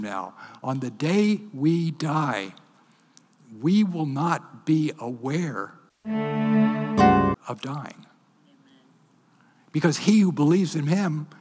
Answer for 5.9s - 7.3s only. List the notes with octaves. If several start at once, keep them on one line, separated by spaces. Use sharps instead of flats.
D3 A3
C#2 G2 F#4 C5 D5